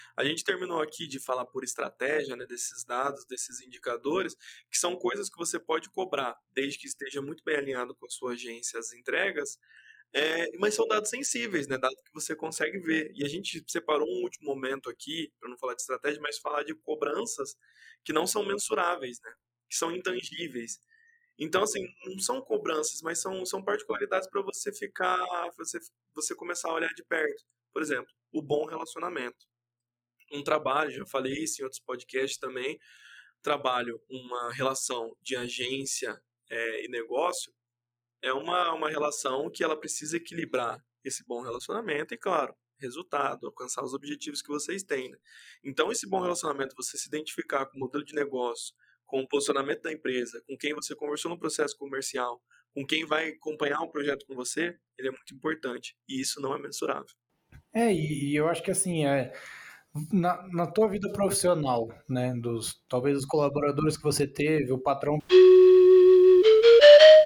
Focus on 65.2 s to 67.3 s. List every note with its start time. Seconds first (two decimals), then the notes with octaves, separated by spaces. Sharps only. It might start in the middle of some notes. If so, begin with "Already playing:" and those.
65.31 F#4
66.43 A4
66.62 A#4
66.81 D5
66.99 D#5